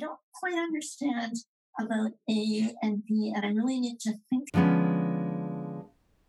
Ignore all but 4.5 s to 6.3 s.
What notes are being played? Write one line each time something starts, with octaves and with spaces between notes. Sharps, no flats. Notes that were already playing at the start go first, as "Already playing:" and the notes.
D3 F3 G#3 B3 C#4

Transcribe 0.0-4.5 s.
don't quite understand about A and B, and I really need to think